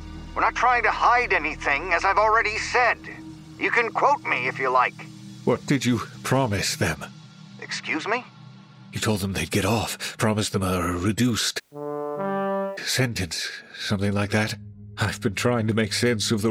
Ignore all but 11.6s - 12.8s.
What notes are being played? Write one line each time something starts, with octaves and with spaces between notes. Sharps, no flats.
D3
G3